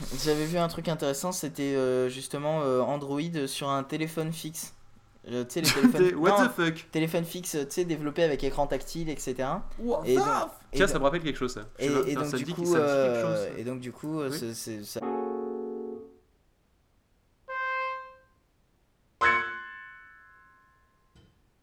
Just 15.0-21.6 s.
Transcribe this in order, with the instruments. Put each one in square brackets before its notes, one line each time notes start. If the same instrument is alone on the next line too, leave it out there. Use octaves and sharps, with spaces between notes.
[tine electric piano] A#3 C#4 F#4 G#4 A4
[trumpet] C5
[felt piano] C6 E6 F#6 G#6 A6 C#7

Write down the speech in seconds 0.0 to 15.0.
J'avais vu un truc intéressant, c'était euh, justement euh, Android sur un téléphone fixe. Euh, tu sais, les téléphones. What non, the fuck téléphone fixe, tu sais, développé avec écran tactile, etc. Et donc- et Tiens, donc- ça me rappelle quelque chose ça. Et, me- et donc ça du coup, euh, et donc du coup, euh, Oui.